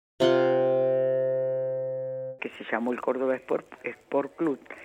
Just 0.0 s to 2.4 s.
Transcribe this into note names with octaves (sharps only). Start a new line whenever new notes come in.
C3 F4 F#5 C6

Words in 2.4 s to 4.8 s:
que se llamó el Córdoba Sport, Sport Club,